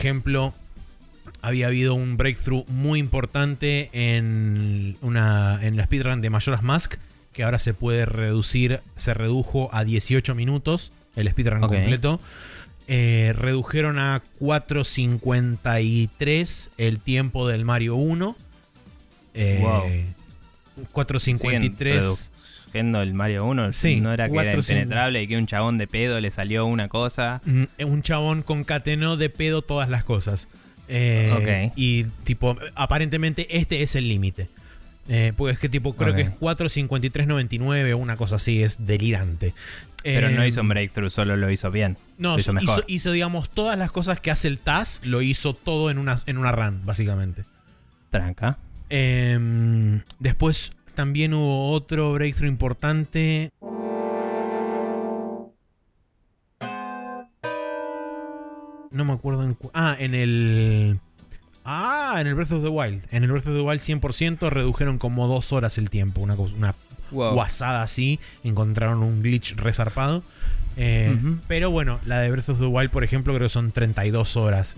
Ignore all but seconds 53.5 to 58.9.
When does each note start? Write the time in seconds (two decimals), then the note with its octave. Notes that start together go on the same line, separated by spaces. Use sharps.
53.64 A#2 G3 A3
56.61 G#3 B3 C5 F#5
57.44 D4 D#4 B4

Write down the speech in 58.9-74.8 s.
No me acuerdo en Ah, en el. Ah, en el Breath of the Wild. En el Breath of the Wild 100% redujeron como dos horas el tiempo. Una, cosa- una Wow. guasada así. Encontraron un glitch resarpado. Eh. Pero bueno, la de Breath of the Wild, por ejemplo, creo que son 32 horas